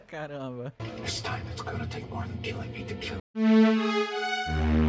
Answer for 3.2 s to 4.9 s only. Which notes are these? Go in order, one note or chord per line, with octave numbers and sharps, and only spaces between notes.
A3
G#4
F#5
D#2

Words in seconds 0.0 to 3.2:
caramba. This time it's gonna take more than killing me to kill